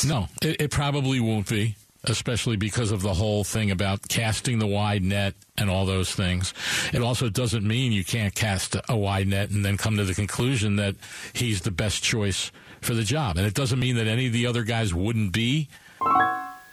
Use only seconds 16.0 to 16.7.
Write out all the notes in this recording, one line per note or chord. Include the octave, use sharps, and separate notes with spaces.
F#5 C6 C#6 E6 G#6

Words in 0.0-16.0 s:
No, it, it probably won't be, especially because of the whole thing about casting the wide net and all those things. It also doesn't mean you can't cast a wide net and then come to the conclusion that he's the best choice for the job. And it doesn't mean that any of the other guys wouldn't be